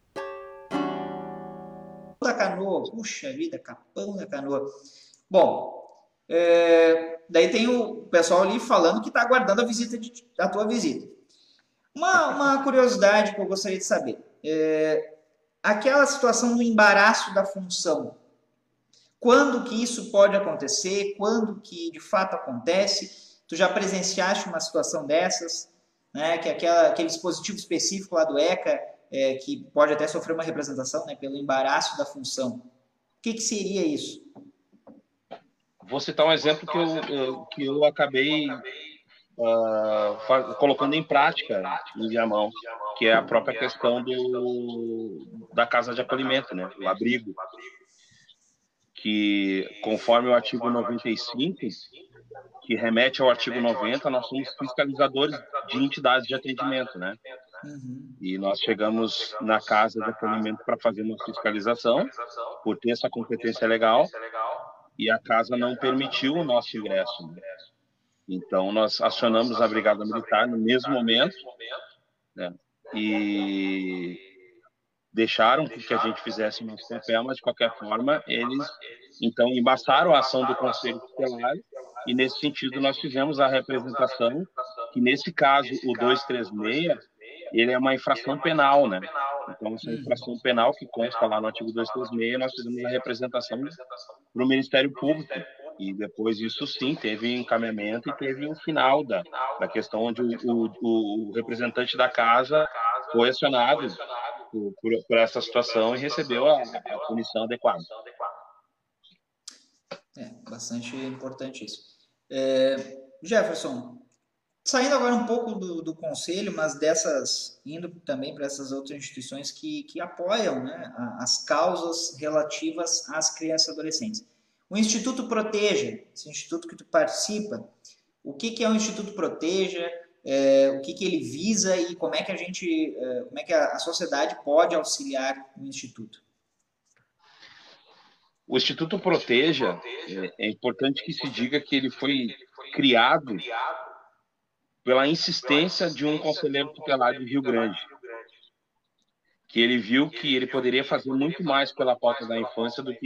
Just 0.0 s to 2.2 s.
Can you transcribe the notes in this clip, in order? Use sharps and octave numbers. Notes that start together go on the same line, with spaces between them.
G4 C#5 A5
E2 G3 C#4 D4 F#4